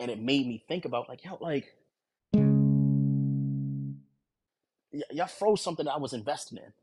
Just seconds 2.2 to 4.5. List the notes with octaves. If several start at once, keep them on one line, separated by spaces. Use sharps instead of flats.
C#3 G#3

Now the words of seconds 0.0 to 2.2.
And it made me think about like, yo, like,